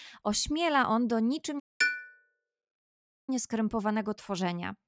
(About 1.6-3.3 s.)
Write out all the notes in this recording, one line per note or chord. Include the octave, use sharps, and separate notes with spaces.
F#6 A6 D7